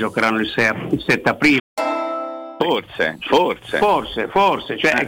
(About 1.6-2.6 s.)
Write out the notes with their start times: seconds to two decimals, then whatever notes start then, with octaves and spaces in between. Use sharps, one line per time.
1.78 C4 D4 E4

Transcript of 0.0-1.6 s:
giocheranno il 6, il 7 aprile.